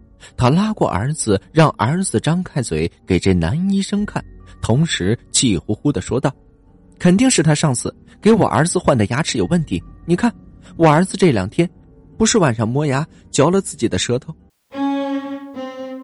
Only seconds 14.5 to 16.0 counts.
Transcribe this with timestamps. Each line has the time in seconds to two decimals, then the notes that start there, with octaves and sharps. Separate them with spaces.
14.74 C#4
15.54 C4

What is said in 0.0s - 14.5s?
他拉过儿子，让儿子张开嘴给这男医生看，同时气呼呼的说道：“肯定是他上次给我儿子换的牙齿有问题。你看，我儿子这两天，不是晚上磨牙嚼了自己的舌头，